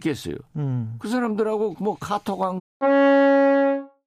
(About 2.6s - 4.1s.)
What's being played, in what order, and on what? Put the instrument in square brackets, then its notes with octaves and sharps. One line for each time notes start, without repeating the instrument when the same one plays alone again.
[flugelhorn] C#4